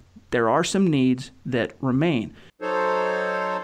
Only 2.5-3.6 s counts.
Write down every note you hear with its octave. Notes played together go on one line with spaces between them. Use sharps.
F#3 D#4 A4 C5 C#5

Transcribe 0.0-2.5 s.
there are some needs that remain.